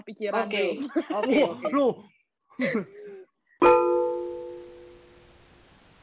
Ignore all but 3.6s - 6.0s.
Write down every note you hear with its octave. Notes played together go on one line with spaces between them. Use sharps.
F4 A4 B4 A5